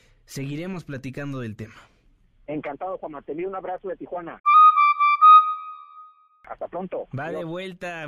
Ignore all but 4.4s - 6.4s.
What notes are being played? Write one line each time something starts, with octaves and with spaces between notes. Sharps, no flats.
D6
D#6
D6
D6
D#6